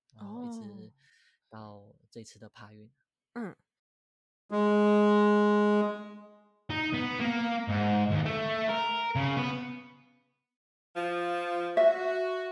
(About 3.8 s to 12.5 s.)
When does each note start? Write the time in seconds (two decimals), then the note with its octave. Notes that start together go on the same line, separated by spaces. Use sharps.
4.51 G#3
6.70 D#4
6.94 B3
7.20 A#3
7.69 G#2
8.11 D#2
8.26 A3
8.69 A#4
9.16 C#3
9.36 B3
10.96 F3
11.77 F#4 E5